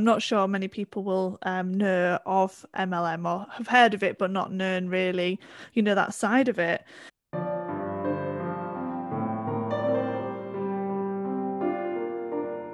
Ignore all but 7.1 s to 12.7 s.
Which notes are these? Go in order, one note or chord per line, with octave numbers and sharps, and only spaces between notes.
F3 D5
G2
D3 C5
F3
C4
A2
A2 A#4
D5
C4
A#4
C5
G3
G3
G3
C4
D4 F4
A#3
D4 A#4